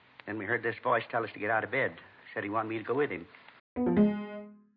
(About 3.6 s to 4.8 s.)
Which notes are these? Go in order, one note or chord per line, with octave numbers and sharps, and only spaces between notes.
B3
F3
G#3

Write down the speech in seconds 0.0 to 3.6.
Then we heard this voice tell us to get out of bed. Said he wanted me to go with him.